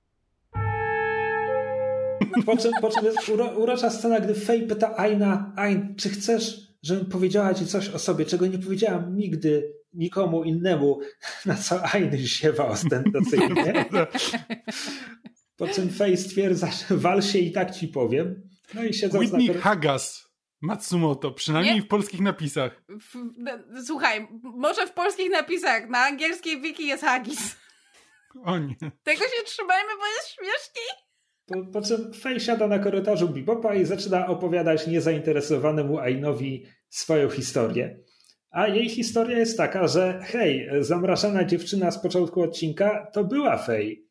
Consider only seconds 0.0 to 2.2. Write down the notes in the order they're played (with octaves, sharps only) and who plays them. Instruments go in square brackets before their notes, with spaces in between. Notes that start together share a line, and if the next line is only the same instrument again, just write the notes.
[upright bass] G#2 C#3 [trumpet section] A4 G#5
[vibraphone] C5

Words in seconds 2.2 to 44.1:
Po, czym, po czym jest uro, urocza scena, gdy Fej pyta Aina, Ain, czy chcesz, żebym powiedziała ci coś o sobie, czego nie powiedziałam nigdy nikomu innemu, na co Ain ziewa ostentacyjnie. po czym Fej stwierdza, że wal się i tak ci powiem. No i siedzą Whitney na... Hagas. Matsumoto, przynajmniej nie? w polskich napisach. W, słuchaj, może w polskich napisach, na angielskiej wiki jest Hagis. O nie. Tego się trzymajmy, bo jest śmieszki. Po, po czym Fej siada na korytarzu Bibopa i zaczyna opowiadać niezainteresowanemu Ainowi swoją historię. A jej historia jest taka, że hej, zamrażana dziewczyna z początku odcinka to była Fej